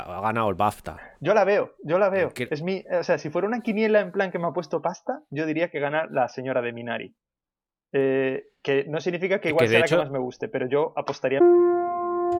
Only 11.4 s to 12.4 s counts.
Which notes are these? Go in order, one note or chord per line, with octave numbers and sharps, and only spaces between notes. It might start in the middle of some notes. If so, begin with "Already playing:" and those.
Already playing: F4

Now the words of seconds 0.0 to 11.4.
Ha ganado el BAFTA. Yo la veo, yo la veo. Es mi, o sea, si fuera una quiniela en plan que me ha puesto pasta, yo diría que gana la señora de Minari. Eh, que no significa que igual sea la que más me guste, pero yo apostaría